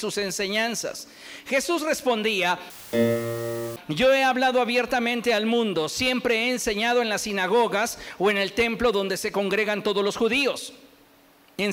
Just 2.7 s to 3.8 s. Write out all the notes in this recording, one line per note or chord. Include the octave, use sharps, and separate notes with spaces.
A#2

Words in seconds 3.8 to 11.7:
yo he hablado abiertamente al mundo, siempre he enseñado en las sinagogas o en el templo donde se congregan todos los judíos. En